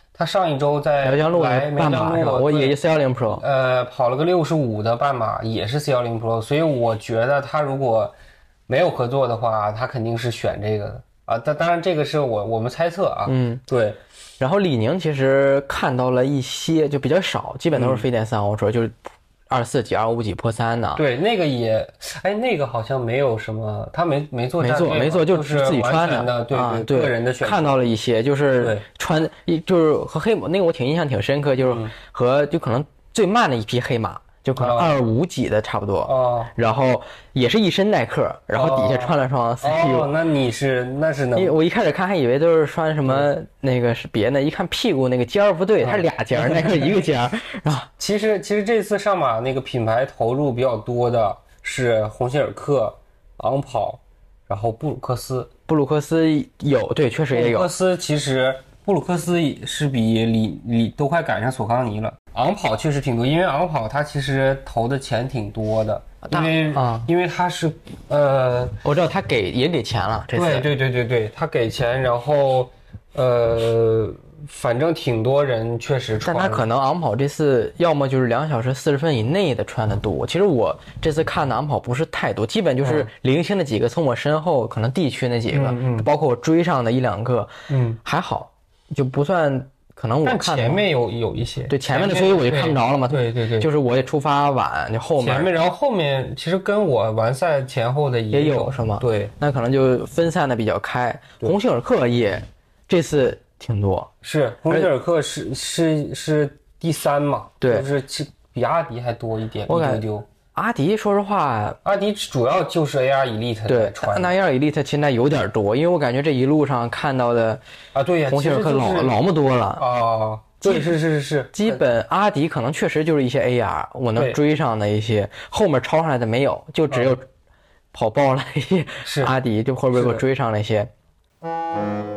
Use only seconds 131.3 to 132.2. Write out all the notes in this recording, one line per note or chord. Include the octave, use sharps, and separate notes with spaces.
E3
G#2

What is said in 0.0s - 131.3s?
他上一周在苗江路来苗江半马是吧？路，我也是四幺零 Pro，呃跑了个六十五的半马，也是 C 幺零 Pro，所以我觉得他如果 没有合作的话，他肯定是选这个的啊。当当然这个是我我们猜测啊，嗯，对，然后李宁其实看到了一些，就比较少，基本都是非电三 Ultra，就是 二四几、二五几破三呢。对，那个也，哎，那个好像没有什么，他没没做没做没做，就就是自己穿的，对啊，对，个人的选。看到了一些，就是穿一就是和黑马那个我挺印象挺深刻，就是嗯和就可能最慢的一匹黑马，就可能哦二五几的差不多。哦然后 也是一身耐克，然后底下穿了双 CU，、哦，那你是那是能因为我一开始看还以为都是穿什么那个是别的，一看屁股那个尖儿不对，它是俩尖儿，耐克一个尖儿。然后其实其实这次上马那个品牌投入比较多的是鸿星尔克、昂跑，然后布鲁克斯。布鲁克斯有，对，确实也有。布鲁克斯其实布鲁克斯是比李李都快赶上索康尼了。昂跑确实挺多，因为昂跑它其实投的钱挺多的，因为啊。因为它是呃我知道他给也给钱了，这次对对对对对，他给钱，然后呃反正挺多人确实但穿，他可能昂跑这次要么就是两小时四十分以内的穿的多。其实我这次看的昂跑不是太多，基本就是零星的几个从我身后可能地区那几个，嗯嗯。包括我追上的一两个，嗯，还好，就不算可能我看前面有有一些对前面的，所以我就看不着了嘛。对对对，就是我也出发晚，就后面前面，然后后面其实跟我完赛前后的也有有是吗对，那可能就分散的比较开。鸿星尔克也这次挺多，是红星尔克是是是第三嘛？对就是其比阿迪还多一点我感一丢丢。阿迪说实话，阿迪主要就是 AR Elite 对在穿那 Air Elite 现在有点多，因为我感觉这一路上看到的 啊，对呀，鸿星尔克老就是老么多了。啊，对，是是是是，基本阿迪可能确实就是一些 AR，我能追上的一些，后面超上来的没有，就只有 跑爆了一些是。阿迪，就后边给我追上了一些